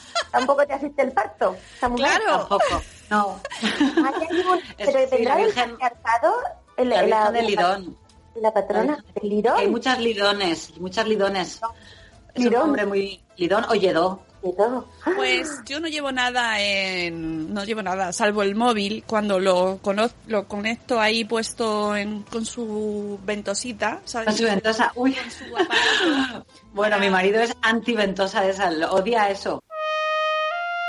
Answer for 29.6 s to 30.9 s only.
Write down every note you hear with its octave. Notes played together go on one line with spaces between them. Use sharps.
D#5
F5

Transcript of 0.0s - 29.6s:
Tampoco te asiste el parto. esa mujer. Claro. Tampoco. No. Es- pero sí, la del Virgen- el- La Virgen la- Lidón. La patrona del Lidón. Hay muchas lidones, muchas lidones. Es un nombre muy... Lidón o. Lidón. Pues yo no llevo nada en, no llevo nada, salvo el móvil, cuando lo, cono- lo conecto ahí puesto en, con su ventosita, ¿sabes? Con su ventosa. Uy. Con su aparato. Bueno, mi marido es anti-ventosa de esa, lo- odia eso.